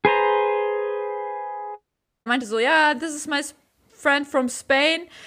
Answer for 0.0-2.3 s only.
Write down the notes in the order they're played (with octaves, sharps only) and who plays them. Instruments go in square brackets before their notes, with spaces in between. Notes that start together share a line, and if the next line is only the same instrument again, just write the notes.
[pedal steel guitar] G#4 B4 C5 A#5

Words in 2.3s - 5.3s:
meinte so, ja, this is my friend from Spain.